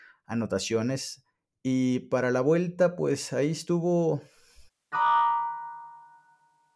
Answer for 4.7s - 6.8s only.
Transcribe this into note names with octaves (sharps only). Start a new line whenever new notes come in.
A#5 B5 D6 D#6 F#6 A#6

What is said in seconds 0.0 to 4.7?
anotaciones. Y para la vuelta, pues ahí estuvo